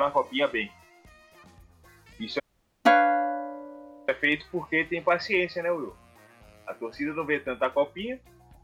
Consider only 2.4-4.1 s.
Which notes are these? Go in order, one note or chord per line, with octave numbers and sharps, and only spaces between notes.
D4 B4 C#5 F5